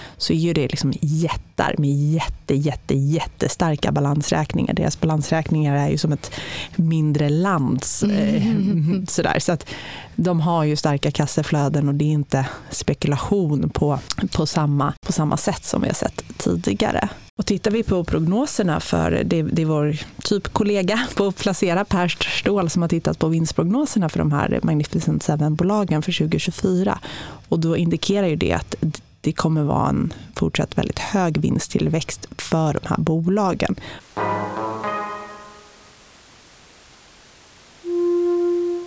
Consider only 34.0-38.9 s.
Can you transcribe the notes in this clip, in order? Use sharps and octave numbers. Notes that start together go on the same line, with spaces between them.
G#2 F3 G3 B4
A2
G#3 D#5
F4